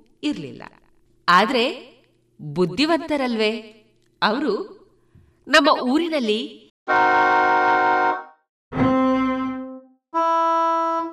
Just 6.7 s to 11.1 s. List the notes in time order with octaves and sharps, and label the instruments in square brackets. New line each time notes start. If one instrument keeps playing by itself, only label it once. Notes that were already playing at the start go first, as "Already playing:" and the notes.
[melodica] C4 D#4 F#4 A#4
[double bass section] C4
[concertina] E4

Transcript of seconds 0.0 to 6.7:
ಇರಲಿಲ್ಲ. ಆದ್ರೆ ಬುದ್ಧಿವಂತರಲ್ವೇ? ಅವರು ನಮ್ಮ ಊರಿನಲ್ಲಿ